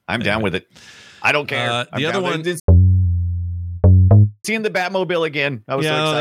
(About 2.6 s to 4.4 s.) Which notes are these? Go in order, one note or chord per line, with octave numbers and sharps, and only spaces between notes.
F2
F#2
F2
F#2
G#2